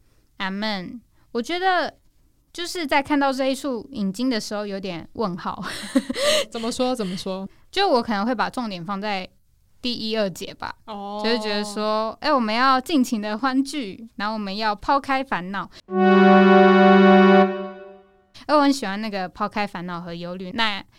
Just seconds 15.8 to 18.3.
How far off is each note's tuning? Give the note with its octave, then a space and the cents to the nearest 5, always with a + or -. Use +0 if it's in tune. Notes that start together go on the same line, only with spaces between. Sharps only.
G3 -5 F#4 +0